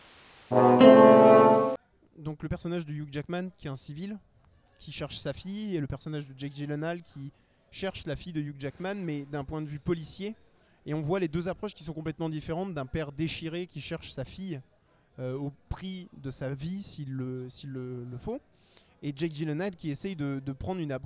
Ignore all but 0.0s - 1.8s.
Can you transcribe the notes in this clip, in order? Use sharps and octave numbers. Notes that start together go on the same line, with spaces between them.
G#2 B2
A#2 C#3 A3 C4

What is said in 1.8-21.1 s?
donc le personnage de Hugh Jackman qui est un civil qui cherche sa fille et le personnage de Jake Gyllenhaal qui cherche la fille de Hugh Jackman mais d'un point de vue policier. Et on voit les deux approches qui sont complètement différentes d'un père déchiré qui cherche sa fille euh, au prix de sa vie s'il le, faut et Jake Gyllenhaal qui essaye de, prendre